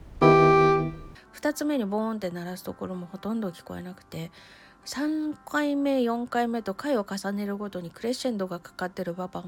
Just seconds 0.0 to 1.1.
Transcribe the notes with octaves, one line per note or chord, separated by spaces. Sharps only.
D#3 B3 E4 G4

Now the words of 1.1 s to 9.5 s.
2つ目にボーンって鳴らすところもほとんど聞こえなくて 3回目4回目と回を重ねるごとにクレッシェンドがかかってる場